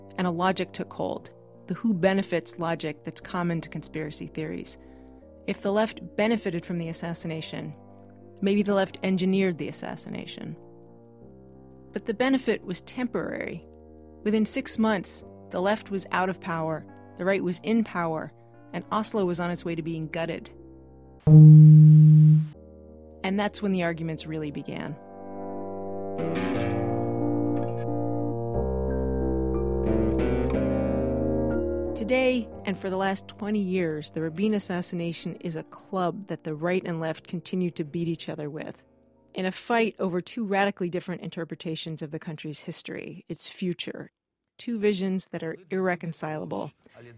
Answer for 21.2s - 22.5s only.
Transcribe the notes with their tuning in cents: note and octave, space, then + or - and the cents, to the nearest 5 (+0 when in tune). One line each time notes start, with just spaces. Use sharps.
D#3 -20